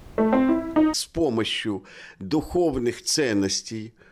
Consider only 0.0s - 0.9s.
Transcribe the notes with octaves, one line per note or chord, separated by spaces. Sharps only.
A3
C4
E4
D#4